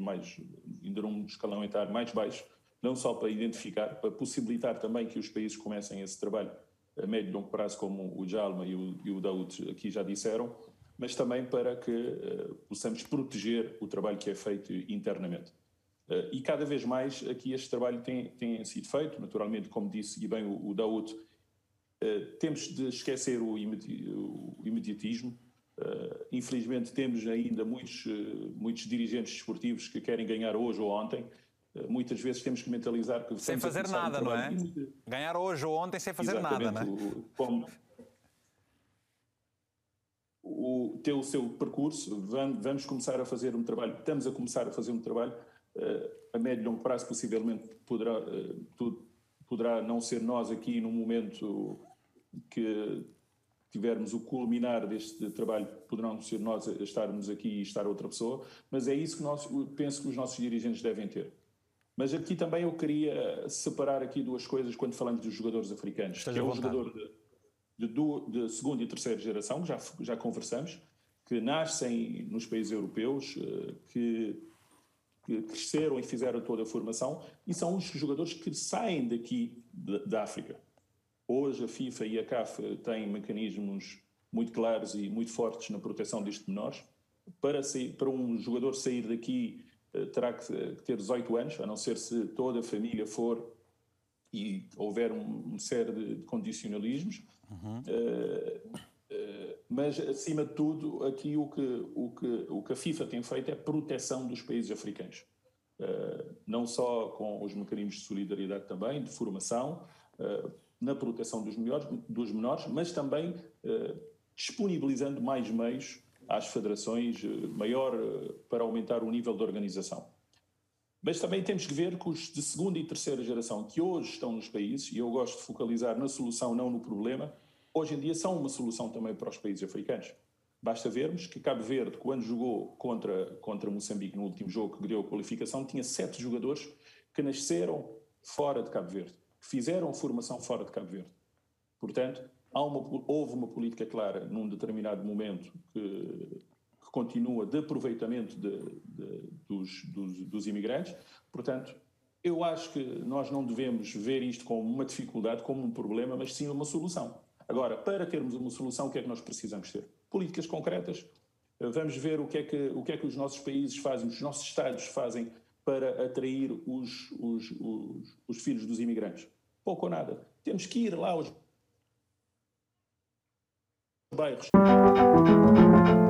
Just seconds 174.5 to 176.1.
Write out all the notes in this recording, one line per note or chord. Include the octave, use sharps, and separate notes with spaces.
G3
B3
G4
B3
E3
G#3
A2
F3
F4
A3